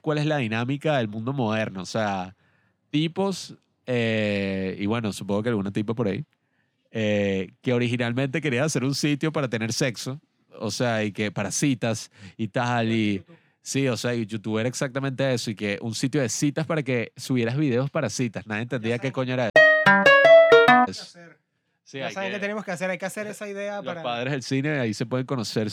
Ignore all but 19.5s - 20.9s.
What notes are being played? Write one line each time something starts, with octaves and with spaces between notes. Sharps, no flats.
D#5
G3
C#5
E5
A#4
B3